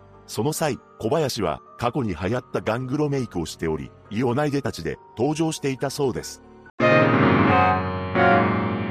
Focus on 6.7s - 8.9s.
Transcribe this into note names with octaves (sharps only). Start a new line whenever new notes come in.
A#2 C#3 F4 C5 D#5
C3 D#3
A#2 C#3
G#2 C3
F#2 A#2
G#2
F#2 A#3 C#4 G#4 C5 F#5
F#2 A#2 G#3 C4 F#4 C#5 F5
G#2